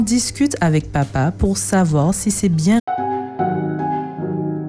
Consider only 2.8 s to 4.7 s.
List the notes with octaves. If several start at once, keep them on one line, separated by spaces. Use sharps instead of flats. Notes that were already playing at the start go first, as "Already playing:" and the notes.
F#5
C3 G#5
D#3 F#3 F#5
C3 G#5
D#3 F#3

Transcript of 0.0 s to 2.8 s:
discute avec papa pour savoir si c'est bien